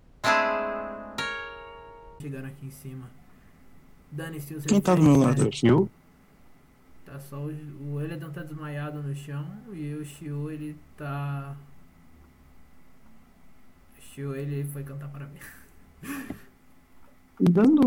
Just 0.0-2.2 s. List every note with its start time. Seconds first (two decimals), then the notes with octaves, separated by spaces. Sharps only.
0.24 G#3 A3 C4 D4 E4 G#4
1.18 A#4 C#5